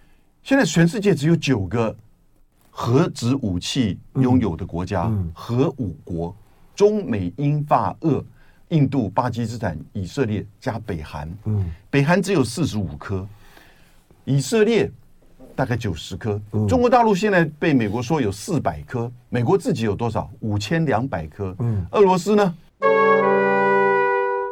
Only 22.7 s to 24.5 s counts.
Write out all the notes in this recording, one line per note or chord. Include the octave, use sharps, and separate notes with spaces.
C#3 G3 A4 C#5
G4 B4